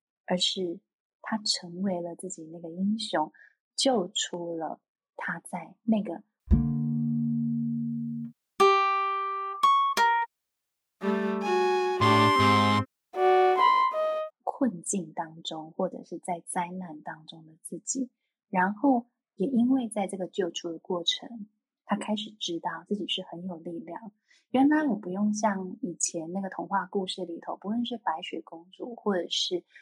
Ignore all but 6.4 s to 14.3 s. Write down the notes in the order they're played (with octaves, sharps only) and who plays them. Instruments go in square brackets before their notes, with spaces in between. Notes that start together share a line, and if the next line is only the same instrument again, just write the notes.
[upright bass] D3 A#3
[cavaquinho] G4
C#6
A#4
[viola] G3 A3
F#4 G#5
[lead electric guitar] A2 [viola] D4 G4 [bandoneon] C6
[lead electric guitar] G#2 [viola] C4
[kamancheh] F#4 D5
B5 C6
D#5